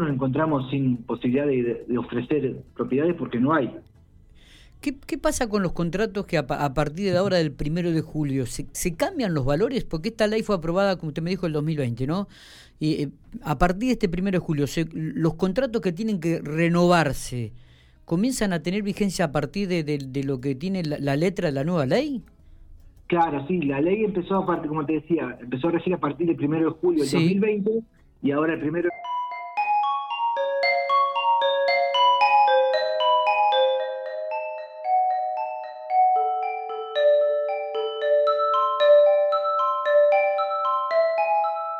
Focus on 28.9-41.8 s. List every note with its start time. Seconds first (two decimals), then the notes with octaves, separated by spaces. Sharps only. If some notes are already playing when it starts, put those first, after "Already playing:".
Already playing: F5
29.04 B5
29.31 F5
29.57 G#5
29.83 C#6
30.10 A#5
30.37 C#5
30.63 F5
30.89 C#6
31.16 A#5
31.42 C#5
31.68 F5
31.94 B5
32.21 G#5
32.48 C5
32.74 D#5
33.00 B5
33.27 G#5
33.52 C5
33.80 D#5
34.06 D#5
34.31 A5
34.58 D#5
34.84 F#5
35.11 D#5
35.37 A5
35.64 D#5
35.90 F#5
36.16 A4
36.43 G5
36.69 A4
36.96 D5
37.21 A4
37.49 G5
37.75 A4
38.02 D5
38.27 E6
38.54 C6
38.80 D5
39.06 G5
39.32 E6
39.59 C6
39.86 D5
40.12 G5
40.38 E6
40.65 C6
40.91 E5
41.18 G#5
41.44 E6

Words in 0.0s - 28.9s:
nos encontramos sin posibilidad de, ofrecer propiedades porque no hay. ¿Qué, ¿Qué, pasa con los contratos que a, partir de ahora del primero de julio se, se, cambian los valores? Porque esta ley fue aprobada, como usted me dijo, el 2020, ¿no? Y eh, a partir de este primero de julio, los contratos que tienen que renovarse, ¿comienzan a tener vigencia a partir de, de, lo que tiene la, letra de la nueva ley? Claro, sí, la ley empezó a partir, como te decía, empezó a regir a partir del primero de julio del 2020 y ahora el primero